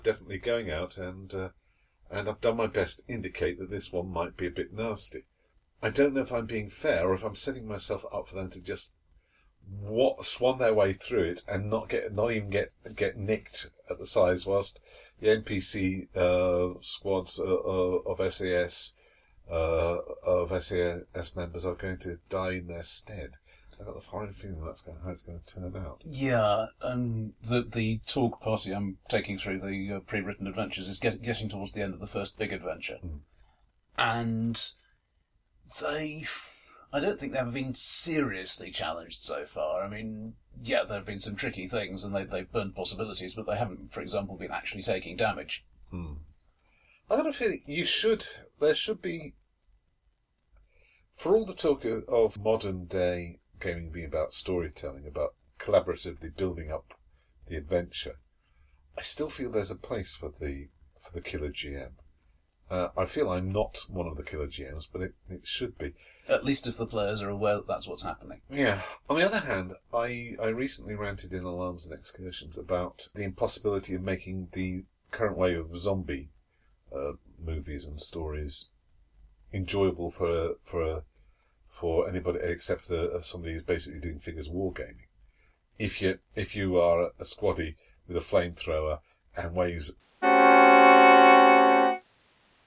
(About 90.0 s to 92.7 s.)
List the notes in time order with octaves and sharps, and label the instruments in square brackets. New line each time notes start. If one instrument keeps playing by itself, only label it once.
[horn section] A3 C4 C#4 F#4 G4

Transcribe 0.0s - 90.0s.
definitely going out, and uh, and I've done my best to indicate that this one might be a bit nasty. I don't know if I'm being fair or if I'm setting myself up for them to just what swan their way through it and not get not even get get nicked at the sides whilst the NPC uh, squads uh, uh, of SAS uh, of SAS members are going to die in their stead. I've got the fine feeling that's going, how it's going to turn out. yeah, um, the the talk party I'm taking through the uh, pre-written adventures is get, getting towards the end of the first big adventure, and they, I don't think they've been seriously challenged so far. I mean, yeah, there have been some tricky things, and they they've burned possibilities, but they haven't, for example, been actually taking damage. I've got a feeling you should. There should be, for all the talk of modern day gaming being about storytelling, about collaboratively building up the adventure. I still feel there's a place for the for the killer GM. Uh, I feel I'm not one of the killer GMs, but it, it should be. At least if the players are aware that that's what's happening. Yeah. On the other hand, I, I recently ranted in Alarums and Excursions about the impossibility of making the current way of zombie uh, movies and stories enjoyable for for for anybody except uh, somebody who's basically doing figures wargaming. If you if you are a squaddy with a flamethrower and waves